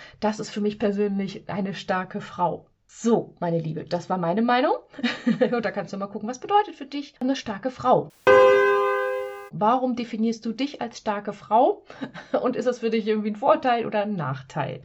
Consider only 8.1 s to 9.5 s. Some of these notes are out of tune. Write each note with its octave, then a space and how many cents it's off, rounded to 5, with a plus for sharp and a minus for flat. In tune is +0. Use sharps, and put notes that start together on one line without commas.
G4 +45 C5 -35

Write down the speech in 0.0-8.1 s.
Das ist für mich persönlich eine starke Frau. So, meine Liebe, das war meine Meinung. Und da kannst du mal gucken, was bedeutet für dich eine starke Frau?